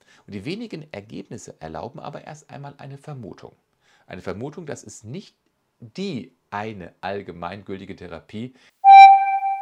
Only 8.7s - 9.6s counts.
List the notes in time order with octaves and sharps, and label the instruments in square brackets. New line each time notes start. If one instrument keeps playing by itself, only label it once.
[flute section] G5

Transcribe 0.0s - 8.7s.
Und die wenigen Ergebnisse erlauben aber erst einmal eine Vermutung. Eine Vermutung, dass es nicht die eine allgemeingültige Therapie